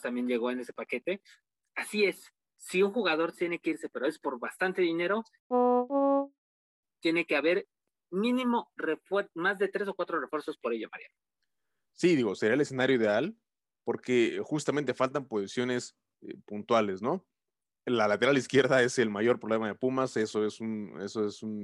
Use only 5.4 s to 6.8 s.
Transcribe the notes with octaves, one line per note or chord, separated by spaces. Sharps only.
B3
C#4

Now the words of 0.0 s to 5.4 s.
también llegó en ese paquete. Así es, si un jugador tiene que irse, pero es por bastante dinero,